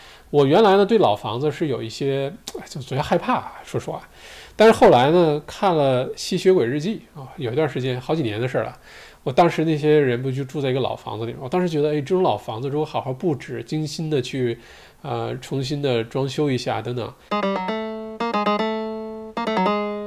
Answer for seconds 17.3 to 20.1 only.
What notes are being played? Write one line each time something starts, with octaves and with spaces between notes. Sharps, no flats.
G#3
G3
F#3
A3
A#3
G#3
G#3
A3
A#3
A3
F#3
G#3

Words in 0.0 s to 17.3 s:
我原来呢对老房子是有一些就觉得害怕，说实话，但是后来呢看了《吸血鬼日记》啊，有一段时间好几年的事了。我当时那些人不就住在一个老房子里吗？我当时觉得，哎，这种老房子如果好好布置、精心的去，呃，重新的装修一下等等，